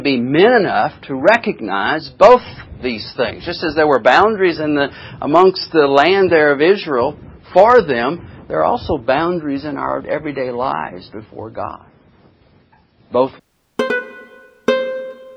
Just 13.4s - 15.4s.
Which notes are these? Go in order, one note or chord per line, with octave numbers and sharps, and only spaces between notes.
C5
B4
C5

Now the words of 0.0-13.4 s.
be men enough to recognize both these things. Just as there were boundaries in the, amongst the land there of Israel for them, there are also boundaries in our everyday lives before God. Both